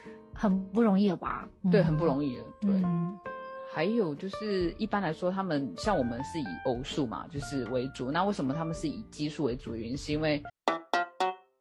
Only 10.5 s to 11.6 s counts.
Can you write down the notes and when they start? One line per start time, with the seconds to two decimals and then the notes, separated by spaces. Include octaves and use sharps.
10.68 E3
10.93 F3
11.20 F#3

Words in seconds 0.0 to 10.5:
很不容易了吧？对，很不容易了。对，嗯还有就是一般来说，他们像我们是以偶数嘛，就是为主。那为什么他们是以奇数为主原因，是因为，